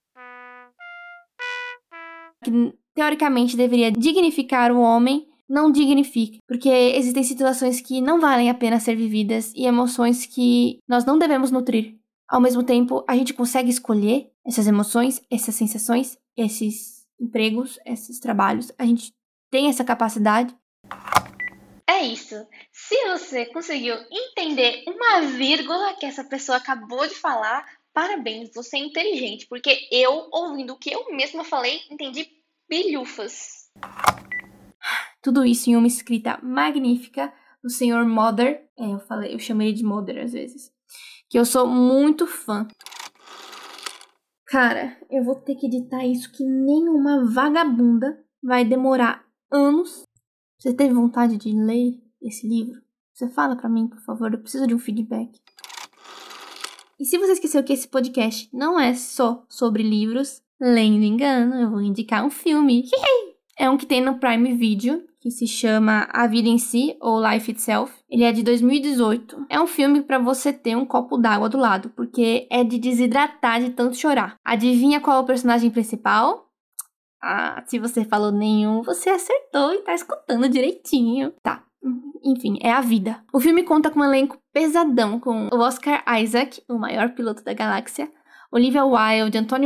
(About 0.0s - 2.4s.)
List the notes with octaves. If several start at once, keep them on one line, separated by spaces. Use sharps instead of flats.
B3
F5
B4
E4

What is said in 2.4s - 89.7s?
que teoricamente deveria dignificar o homem não dignifica, porque existem situações que não valem a pena ser vividas e emoções que nós não devemos nutrir. Ao mesmo tempo, a gente consegue escolher essas emoções, essas sensações, esses empregos, esses trabalhos. A gente tem essa capacidade. É isso. Se você conseguiu entender uma vírgula que essa pessoa acabou de falar, Parabéns, você é inteligente, porque eu, ouvindo o que eu mesma falei, entendi bilhufas. Tudo isso em uma escrita magnífica do senhor Mother. É, eu falei, eu chamei de Mother às vezes. Que eu sou muito fã. Cara, eu vou ter que editar isso que nenhuma vagabunda vai demorar anos. Você teve vontade de ler esse livro? Você fala para mim, por favor, eu preciso de um feedback. E se você esqueceu que esse podcast não é só sobre livros, lendo engano, eu vou indicar um filme. é um que tem no Prime Video, que se chama A Vida em Si ou Life Itself. Ele é de 2018. É um filme para você ter um copo d'água do lado, porque é de desidratar de tanto chorar. Adivinha qual é o personagem principal? Ah, se você falou nenhum, você acertou e tá escutando direitinho. Tá, enfim, é a vida. O filme conta com um elenco pesadão com o Oscar Isaac, o maior piloto da galáxia, Olivia Wilde, Antônio